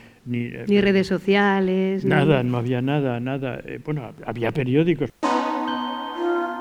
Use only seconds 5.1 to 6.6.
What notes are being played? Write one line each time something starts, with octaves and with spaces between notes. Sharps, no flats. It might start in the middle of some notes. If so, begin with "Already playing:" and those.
B3 C#4 D#4 A5 A#5 C6
C6 G6 G7
F4